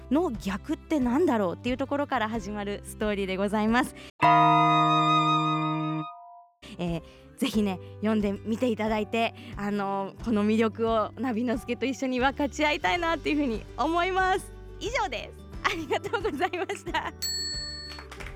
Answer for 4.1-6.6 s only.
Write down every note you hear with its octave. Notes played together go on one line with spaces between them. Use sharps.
D#3 F5 A#5 B5 D#6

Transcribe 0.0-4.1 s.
の逆ってなんだろうっていうところから始まるストーリーでございます。